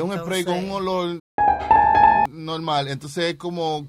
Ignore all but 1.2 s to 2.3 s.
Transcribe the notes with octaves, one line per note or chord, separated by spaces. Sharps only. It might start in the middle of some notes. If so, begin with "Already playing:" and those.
G#5
G5
A5
G#5
G#5
A5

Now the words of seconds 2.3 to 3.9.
normal. Entonces es como